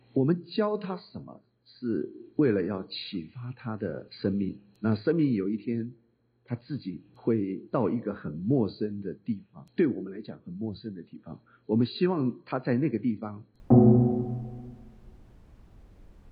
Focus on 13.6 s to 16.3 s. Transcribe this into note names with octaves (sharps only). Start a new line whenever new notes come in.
B2 A3 B3